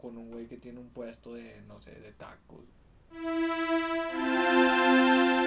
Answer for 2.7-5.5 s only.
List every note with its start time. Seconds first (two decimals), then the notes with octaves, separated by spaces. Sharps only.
3.10 E4
4.08 C4 F4 A5 G6